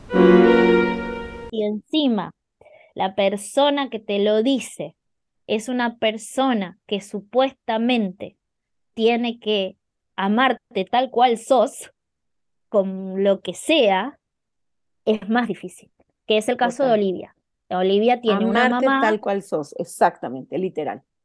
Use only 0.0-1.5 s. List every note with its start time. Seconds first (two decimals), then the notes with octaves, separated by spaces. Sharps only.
0.12 F#3 A#3 C#4 F4 B4
0.44 A#4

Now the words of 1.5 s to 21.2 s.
y encima la persona que te lo dice es una persona que supuestamente tiene que amarte tal cual sos, con lo que sea, es más difícil, que es el caso de Olivia. Olivia tiene una mamá tal cual sos, exactamente, literal.